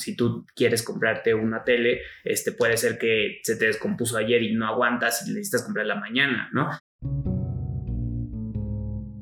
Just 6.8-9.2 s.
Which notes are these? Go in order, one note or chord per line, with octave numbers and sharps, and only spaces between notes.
B1 C#3
C#2 F#2 B2 F#3
A#1
A2
C2 G#2